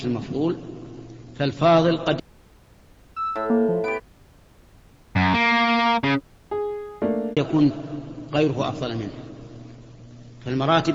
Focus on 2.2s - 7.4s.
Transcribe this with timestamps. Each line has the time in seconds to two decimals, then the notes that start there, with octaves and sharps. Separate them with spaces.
3.16 E6
3.36 A2
3.50 A#3
3.69 F3
3.84 B3 G4 D7
5.16 F#2
5.34 A#3
6.04 C#3
6.51 G#4
7.02 A3 A#3 D4